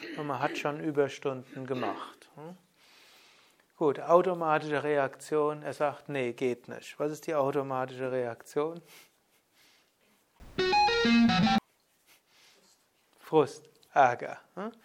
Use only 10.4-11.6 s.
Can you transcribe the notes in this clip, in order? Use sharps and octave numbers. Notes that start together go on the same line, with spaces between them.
F#4
G#5
A#4
A#3
F3 F#5
A3 G5